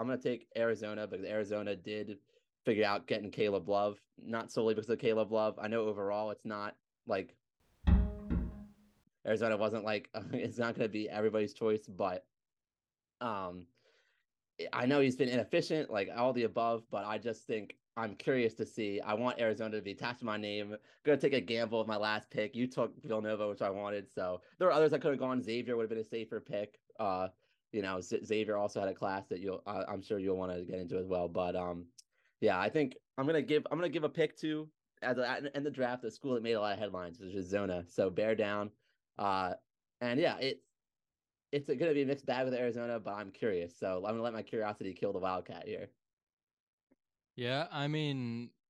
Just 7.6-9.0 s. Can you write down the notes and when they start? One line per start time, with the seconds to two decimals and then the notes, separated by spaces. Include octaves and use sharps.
7.87 G#3
8.30 G#3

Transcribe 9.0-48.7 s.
Arizona wasn't like it's not gonna be everybody's choice, but um, I know he's been inefficient, like all the above, but I just think I'm curious to see. I want Arizona to be attached to my name. Gonna take a gamble with my last pick. You took Villanova, which I wanted. So there are others that could have gone. Xavier would have been a safer pick. Uh, you know, Xavier also had a class that you'll. I'm sure you'll want to get into as well. But um, yeah, I think I'm gonna give. I'm gonna give a pick to at the in the draft a school that made a lot of headlines, which is Zona. So bear down. Uh, and yeah, it's it's going to be a mixed bag with Arizona, but I'm curious. So I'm going to let my curiosity kill the Wildcat here. Yeah, I mean,